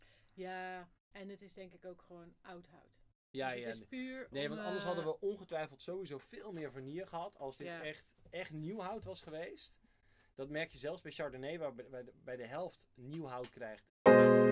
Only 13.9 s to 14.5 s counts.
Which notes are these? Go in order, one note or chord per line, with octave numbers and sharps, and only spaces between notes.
B2 G#3 C5 D#5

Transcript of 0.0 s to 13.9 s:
Ja, en het is denk ik ook gewoon oud hout. Ja, dus ja. het is puur Nee, om, want anders eh, hadden we ongetwijfeld sowieso veel meer vanille gehad als dit Ja. echt, echt nieuw hout was geweest. Dat merk je zelfs bij Chardonnay, waar bij de, bij de helft nieuw hout krijgt